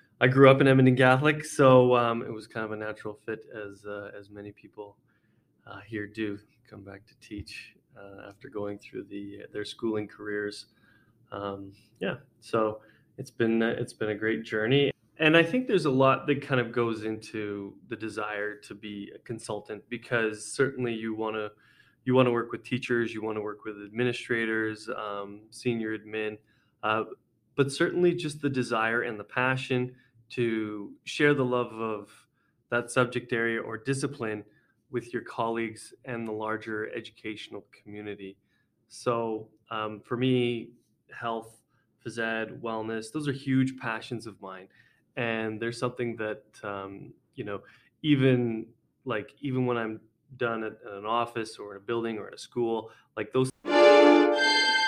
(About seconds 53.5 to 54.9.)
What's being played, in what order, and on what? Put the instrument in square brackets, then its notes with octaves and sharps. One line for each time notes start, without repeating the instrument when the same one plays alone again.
[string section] D4 F4 G#4 A4 D5
A5 G6 C7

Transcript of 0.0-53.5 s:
I grew up in Edmonton Catholic, so um, it was kind of a natural fit, as uh, as many people uh, here do come back to teach uh, after going through the their schooling careers. Um, yeah, so it's been uh, it's been a great journey, and I think there's a lot that kind of goes into the desire to be a consultant because certainly you want to you want to work with teachers, you want to work with administrators, um, senior admin, uh, but certainly just the desire and the passion to share the love of that subject area or discipline with your colleagues and the larger educational community. So um, for me, health, phys ed, wellness, those are huge passions of mine. And there's something that, um, you know, even like, even when I'm done at, at, an office or in a building or in a school, like those